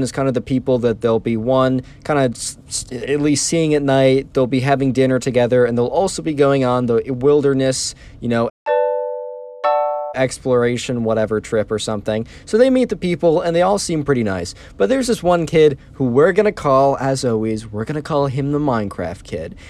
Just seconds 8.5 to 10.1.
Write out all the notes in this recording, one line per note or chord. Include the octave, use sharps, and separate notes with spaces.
B4 D5 A5
D5 F#5 A5 C#6 E6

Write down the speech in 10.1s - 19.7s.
exploration, whatever trip or something. So they meet the people, and they all seem pretty nice. But there's this one kid who we're gonna call, as always, we're gonna call him the Minecraft kid.